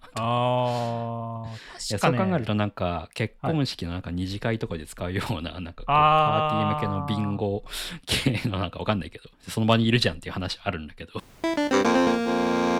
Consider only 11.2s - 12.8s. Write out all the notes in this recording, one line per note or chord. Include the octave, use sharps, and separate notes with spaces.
E4
D4
G2 C4
F2 A#3
C4
A#3
F2